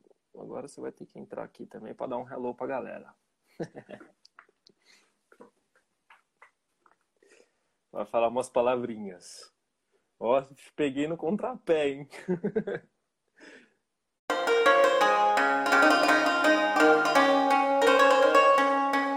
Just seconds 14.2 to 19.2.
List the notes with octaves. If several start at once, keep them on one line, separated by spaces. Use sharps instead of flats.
F3 C5
A#4
F3 C#5
C5
G#3 G#4
C#3
F4
C#3 G4
D#4
F4
F4
C#3 D#4
F4
G#3 D#4
G4
D#3 F4
F4
C#4 G4
C#4
A#4
C#4 C5
C#5
C5
D#3
C#5
C#4
C#4